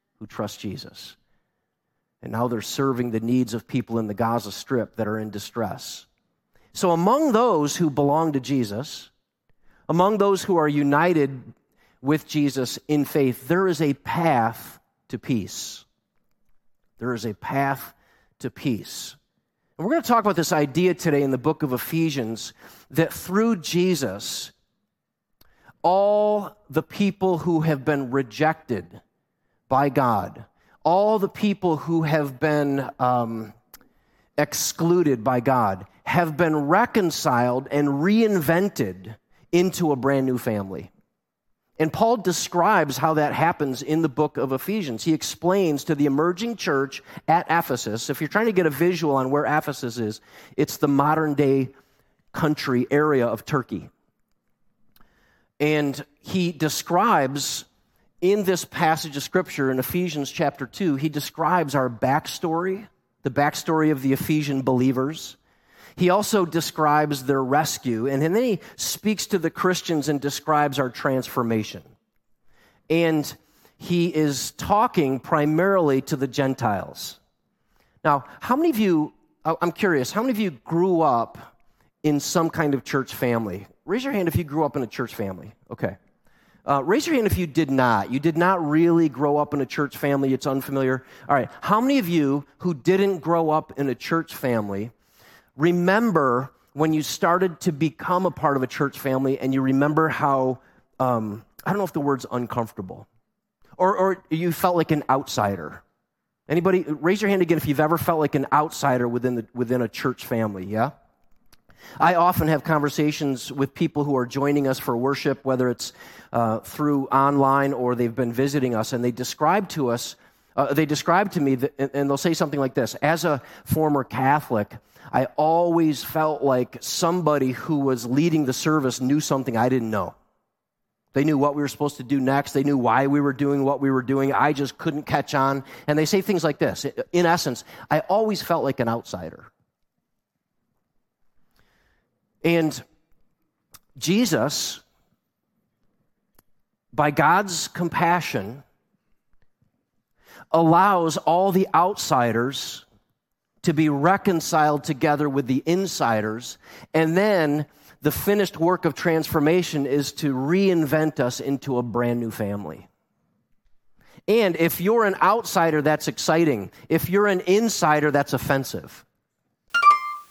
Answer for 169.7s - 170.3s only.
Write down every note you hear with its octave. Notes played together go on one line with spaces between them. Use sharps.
F6
D6
C6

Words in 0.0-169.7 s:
who trust Jesus. And now they're serving the needs of people in the Gaza Strip that are in distress. So, among those who belong to Jesus, among those who are united with Jesus in faith, there is a path to peace. There is a path to peace. And we're going to talk about this idea today in the book of Ephesians that through Jesus, all the people who have been rejected by God, all the people who have been um, excluded by God, have been reconciled and reinvented into a brand new family. And Paul describes how that happens in the book of Ephesians. He explains to the emerging church at Ephesus, if you're trying to get a visual on where Ephesus is, it's the modern day country area of Turkey. And he describes in this passage of scripture in Ephesians chapter 2, he describes our backstory, the backstory of the Ephesian believers. He also describes their rescue, and then he speaks to the Christians and describes our transformation. And he is talking primarily to the Gentiles. Now, how many of you, I'm curious, how many of you grew up in some kind of church family? Raise your hand if you grew up in a church family. Okay. Uh, raise your hand if you did not. You did not really grow up in a church family. It's unfamiliar. All right. How many of you who didn't grow up in a church family remember when you started to become a part of a church family and you remember how, um, I don't know if the word's uncomfortable, or, or you felt like an outsider. Anybody, raise your hand again if you've ever felt like an outsider within, the, within a church family, yeah? I often have conversations with people who are joining us for worship, whether it's uh, through online or they've been visiting us, and they describe to us, uh, they describe to me, that, and they'll say something like this As a former Catholic, I always felt like somebody who was leading the service knew something I didn't know. They knew what we were supposed to do next. They knew why we were doing what we were doing. I just couldn't catch on. And they say things like this In essence, I always felt like an outsider. And Jesus, by God's compassion, allows all the outsiders to be reconciled together with the insiders. And then the finished work of transformation is to reinvent us into a brand new family. And if you're an outsider, that's exciting. If you're an insider, that's offensive.